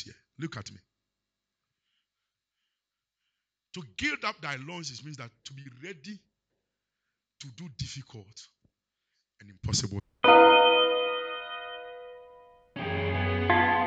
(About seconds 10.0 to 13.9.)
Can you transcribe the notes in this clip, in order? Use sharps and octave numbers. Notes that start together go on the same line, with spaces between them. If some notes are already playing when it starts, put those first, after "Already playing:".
E4 B4 D#5 F5 D#6
F#2 C#4 G4 G#4
B3
F4 A5 G#6 B6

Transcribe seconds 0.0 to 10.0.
here, look at me. To gild up thy loins means that to be ready to do difficult and impossible